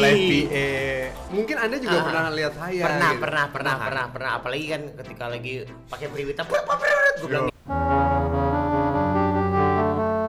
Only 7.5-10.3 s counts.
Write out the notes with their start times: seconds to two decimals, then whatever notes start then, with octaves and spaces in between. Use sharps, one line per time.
7.69 E2 C#4
7.89 C#3
8.10 C#3
8.31 C#3
8.52 D4
8.72 C#3
8.93 F#2 D4
9.14 G4
9.34 G4
9.55 D3
9.76 A3
9.96 A3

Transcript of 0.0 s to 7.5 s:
live PA. Mungkin Anda juga Ah, pernah lihat saya. pernah, gitu. pernah, pernah, kan? pernah, pernah. Apalagi kan ketika lagi pakai periwita, gue bilang Yo.